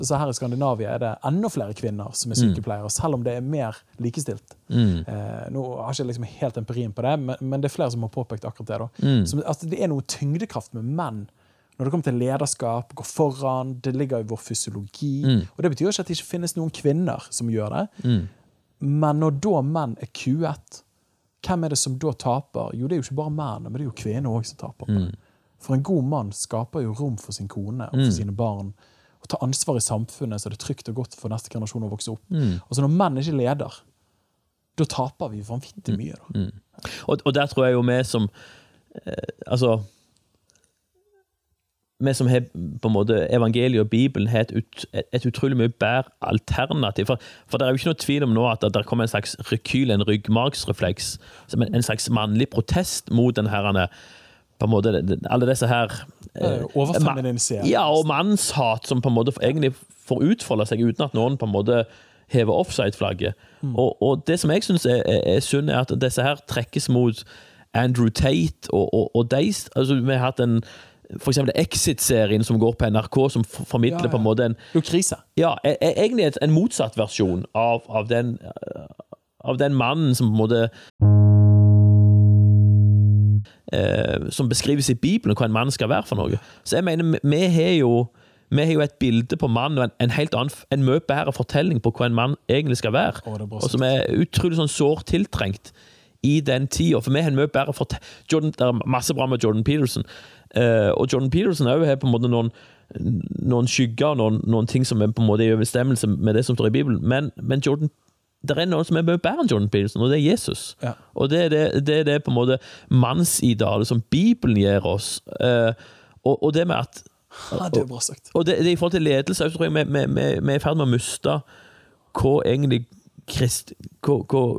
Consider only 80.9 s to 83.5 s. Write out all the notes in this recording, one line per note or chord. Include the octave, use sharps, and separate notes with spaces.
G#2 G#3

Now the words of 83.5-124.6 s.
eh, Som beskrives i Bibelen, hva en mann skal være for noe. Så jeg mener, vi- har jo Vi har jo et bilde på mannen og en, en helt annen, en mye bedre fortelling på hva en mann egentlig skal være. Å, og som er utrolig sånn sårt tiltrengt i den tida. For vi har en mye bedre Jordan, Det er masse bra med Jordan Peterson. uh, og Jordan Peterson også har på en måte noen, noen skygger, noen, noen ting som er på en måte i overstemmelse med det som står i Bibelen. Men, men Jordan det er noen som er mye bedre enn Jordan Peterson, og det er Jesus. Ja. Og det er det, det, er det på en måte mannsidealet som Bibelen gir oss. Eh, og, og det med at Ja, det er bra sagt. og det, det er i forhold til ledelse, så tror jeg vi, vi, vi, vi er i ferd med å miste hva egentlig krist, hva, hva,